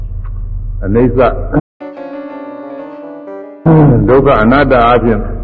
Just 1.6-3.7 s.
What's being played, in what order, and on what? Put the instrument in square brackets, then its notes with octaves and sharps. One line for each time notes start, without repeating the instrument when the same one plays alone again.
[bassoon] F#3 [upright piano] D4
[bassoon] F3 [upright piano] C#4
[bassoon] F#3 [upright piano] D4
[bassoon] C3 [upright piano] D4
[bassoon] B2
C#3
[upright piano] C#4
[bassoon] D#3 [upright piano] D4
[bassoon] E3
G3
G#3